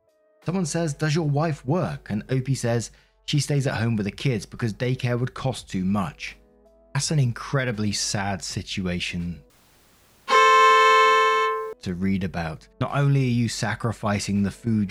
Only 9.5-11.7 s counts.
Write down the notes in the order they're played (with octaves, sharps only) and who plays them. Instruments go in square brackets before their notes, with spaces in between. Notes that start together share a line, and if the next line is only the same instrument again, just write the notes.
[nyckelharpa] A4 C5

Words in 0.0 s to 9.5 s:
Someone says, Does your wife work? And Opie says, She stays at home with the kids because daycare would cost too much. That's an incredibly sad situation